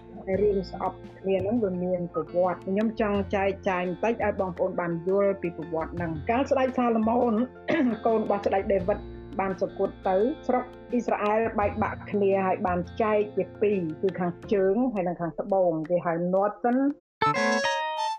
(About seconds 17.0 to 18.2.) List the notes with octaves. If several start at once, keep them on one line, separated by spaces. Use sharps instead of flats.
D3 A4 E6
A3 B3 C5 C#5
D#5 A#5
A5